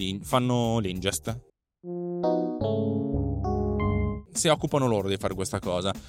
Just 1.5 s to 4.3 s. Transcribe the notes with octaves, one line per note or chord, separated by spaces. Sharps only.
F3
B3 D#4 F#4
G#2 C#3 A3 C#4
C#2 G2
G#3 F#4
G1 D2 C6